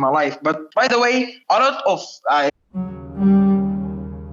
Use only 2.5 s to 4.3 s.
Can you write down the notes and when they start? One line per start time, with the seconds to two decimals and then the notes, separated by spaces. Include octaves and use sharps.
2.73 D#2 C#3 F#3
3.19 G3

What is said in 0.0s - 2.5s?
my life. But by the way, a lot of uh,